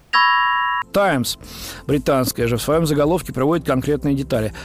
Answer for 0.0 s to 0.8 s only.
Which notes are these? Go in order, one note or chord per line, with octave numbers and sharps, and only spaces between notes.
B5 C#6 E6 G#6 A#6 F7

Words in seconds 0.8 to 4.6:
«Таймс» британская же в своем заголовке проводит конкретные детали.